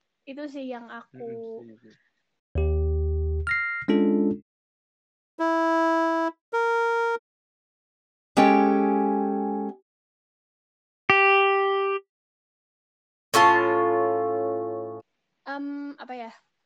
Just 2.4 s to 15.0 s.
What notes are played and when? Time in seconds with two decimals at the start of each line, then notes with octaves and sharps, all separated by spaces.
2.55 D#2 G4
3.47 F6 A#6 C7
3.88 G#3 C#4 D4 F4 A4
5.39 E4
6.53 A#4
8.37 G#3 C#4 G4 A4 G5
11.10 G4
13.34 A2 C#4 F4 A5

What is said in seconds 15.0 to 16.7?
um, apa ya